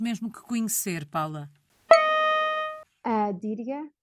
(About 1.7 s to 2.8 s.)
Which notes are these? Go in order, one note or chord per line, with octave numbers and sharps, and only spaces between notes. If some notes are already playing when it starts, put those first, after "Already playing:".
D#5 E5 C#7